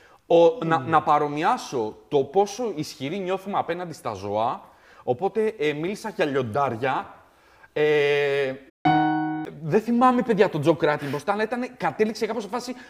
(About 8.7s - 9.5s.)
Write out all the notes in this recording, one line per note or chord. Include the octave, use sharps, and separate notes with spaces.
D#3 F#5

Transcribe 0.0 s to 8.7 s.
Ο, να, να παρομοιάσω το πόσο ισχυρή νιώθουμε απέναντι στα ζώα. Οπότε ε, μίλησα για λιοντάρια. Ε,